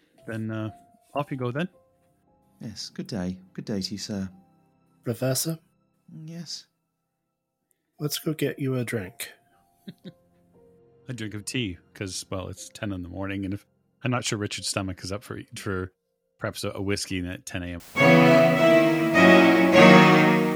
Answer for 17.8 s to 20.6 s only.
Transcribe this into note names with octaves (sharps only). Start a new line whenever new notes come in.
C#3 E3 B3 C#5
E5
D#3 A#3 E4 E5
A#2 F#3 C#4 E4 D#5
D#3 F#3 A#3 D#4 C#5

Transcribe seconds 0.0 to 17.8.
Then uh, off you go then. Yes, good day. Good day to you, sir. Professor? Yes. Let's go get you a drink. a drink of tea, because, well, it's 10 in the morning, and if I'm not sure Richard's stomach is up for for perhaps a, a whiskey at 10 a.m.